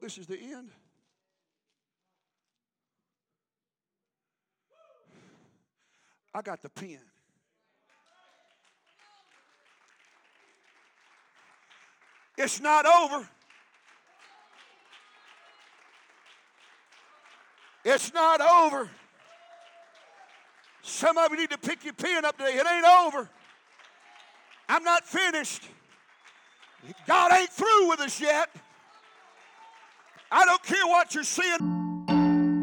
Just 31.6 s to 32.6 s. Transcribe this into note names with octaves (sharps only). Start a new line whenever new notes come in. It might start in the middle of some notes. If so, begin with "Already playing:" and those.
Already playing: F3 A3 D4 A5
F3 A3 D4 A5